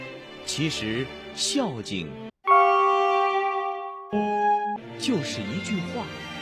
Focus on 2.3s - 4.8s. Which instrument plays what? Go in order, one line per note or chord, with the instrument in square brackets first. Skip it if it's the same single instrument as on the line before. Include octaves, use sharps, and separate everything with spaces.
[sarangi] G4 [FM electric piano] F5 C#6
[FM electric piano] G#3 [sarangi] G#5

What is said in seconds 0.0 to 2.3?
其实，孝敬